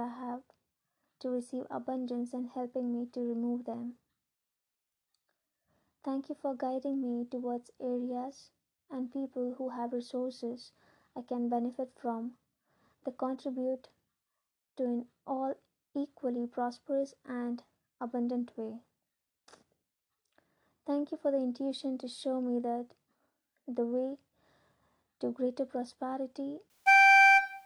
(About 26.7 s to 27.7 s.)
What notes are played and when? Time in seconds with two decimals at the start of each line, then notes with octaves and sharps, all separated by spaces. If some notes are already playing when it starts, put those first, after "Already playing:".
26.87 G5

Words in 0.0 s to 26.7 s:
I have to receive abundance and helping me to remove them. Thank you for guiding me towards areas and people who have resources I can benefit from that contribute to an all equally prosperous and abundant way. Thank you for the intuition to show me that the way to greater prosperity